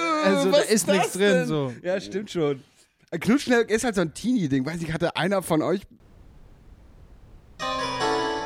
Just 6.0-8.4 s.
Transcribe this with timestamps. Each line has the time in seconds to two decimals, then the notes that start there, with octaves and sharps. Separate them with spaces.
7.60 C4 D5 D#5
7.79 A#4 B4 C#5
8.00 C#4 D4 E4 A4 C#5 F#5